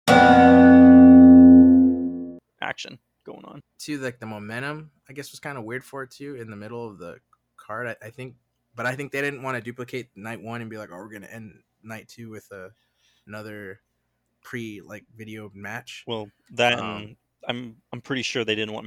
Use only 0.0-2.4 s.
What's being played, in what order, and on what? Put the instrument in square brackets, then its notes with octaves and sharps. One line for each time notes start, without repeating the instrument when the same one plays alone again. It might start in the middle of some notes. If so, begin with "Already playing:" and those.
[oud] F2 B3